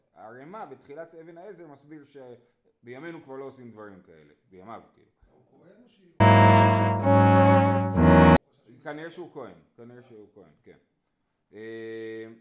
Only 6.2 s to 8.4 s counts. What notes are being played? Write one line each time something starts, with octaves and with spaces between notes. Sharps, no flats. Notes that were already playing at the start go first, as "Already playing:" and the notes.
Already playing: G#2 F#3 A#3 E4
G#2 F#3 C#4
E2 D#3 F#3 C#4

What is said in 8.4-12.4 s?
שהוא- כנראה שהוא כהן, כנראה שהוא כהן, כן. אה,